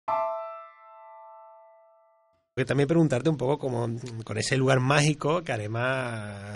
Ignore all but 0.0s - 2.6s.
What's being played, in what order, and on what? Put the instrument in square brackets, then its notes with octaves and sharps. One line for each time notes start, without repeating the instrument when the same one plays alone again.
[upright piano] E5 A5 C6 D6 E6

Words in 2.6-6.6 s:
que también preguntarte un poco como con ese lugar mágico que además